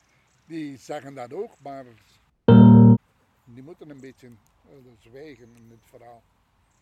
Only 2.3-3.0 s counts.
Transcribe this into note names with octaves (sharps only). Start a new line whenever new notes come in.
A#2 G3 A#3 A#4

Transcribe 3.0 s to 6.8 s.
die moeten een beetje eh, zwijgen in dit verhaal.